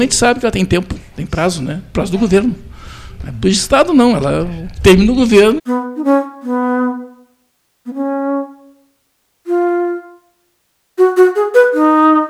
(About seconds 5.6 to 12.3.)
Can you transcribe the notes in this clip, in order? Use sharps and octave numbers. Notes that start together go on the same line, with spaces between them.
B3
D#4
C#4
B3
B3
C#4
F4
F#4
F#4
G#4
B4
D#4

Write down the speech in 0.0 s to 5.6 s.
gente sabe que ela tem tempo, tem prazo, né? Prazo do governo. A política de Estado não, ela termina o governo